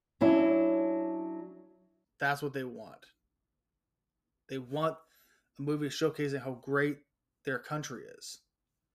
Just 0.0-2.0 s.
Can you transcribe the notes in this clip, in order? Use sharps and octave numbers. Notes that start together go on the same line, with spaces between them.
F#3 C#4 D4 E4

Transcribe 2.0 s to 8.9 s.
That's what they want. They want a movie showcasing how great their country is.